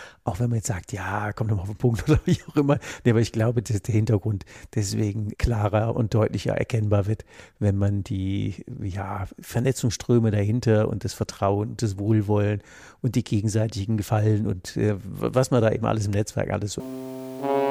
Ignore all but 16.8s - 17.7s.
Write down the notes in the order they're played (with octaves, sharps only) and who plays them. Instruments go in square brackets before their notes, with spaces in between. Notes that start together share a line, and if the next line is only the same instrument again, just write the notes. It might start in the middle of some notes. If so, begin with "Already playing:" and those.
Already playing: [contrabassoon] C3
[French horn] C#3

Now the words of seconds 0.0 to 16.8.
auch wenn man jetzt sagt, ja, komm nochmal auf den Punkt oder wie auch immer. Nee, aber ich glaube, dass der Hintergrund deswegen klarer und deutlicher erkennbar wird, wenn man die ja, Vernetzungsströme dahinter und das Vertrauen und das Wohlwollen und die gegenseitigen Gefallen und äh, was man da eben alles im Netzwerk alles so